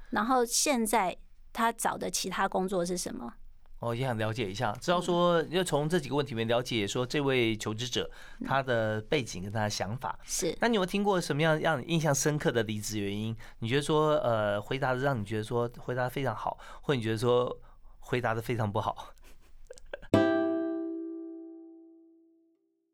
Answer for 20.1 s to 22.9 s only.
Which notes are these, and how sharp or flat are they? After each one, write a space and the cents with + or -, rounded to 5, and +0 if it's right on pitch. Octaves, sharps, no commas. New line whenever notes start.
E4 +0 G4 +0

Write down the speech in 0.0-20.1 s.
然后现在他找的其他工作是什么？哦，也想了解一下，知道说要从这几个问题里面了解说这位求职者他的背景跟他的想法是。那你有听过什么样让你印象深刻的离职原因？你觉得说呃回答的让你觉得说回答非常好，或你觉得说回答的非常不好？